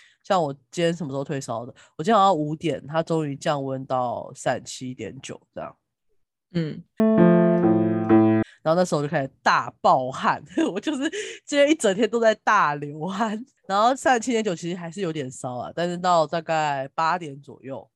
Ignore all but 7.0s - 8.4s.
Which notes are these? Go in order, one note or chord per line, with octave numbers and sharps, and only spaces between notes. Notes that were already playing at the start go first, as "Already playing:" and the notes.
Already playing: A3
F3
A2
A2